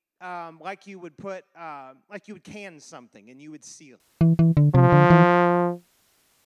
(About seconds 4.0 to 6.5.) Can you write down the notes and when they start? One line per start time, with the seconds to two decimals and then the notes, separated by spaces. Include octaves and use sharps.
4.21 E3
4.39 E3
4.57 D3
4.74 C3 F3
4.92 D3
5.10 E3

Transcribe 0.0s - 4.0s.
um, like you would put, uh, like you would can something and you would seal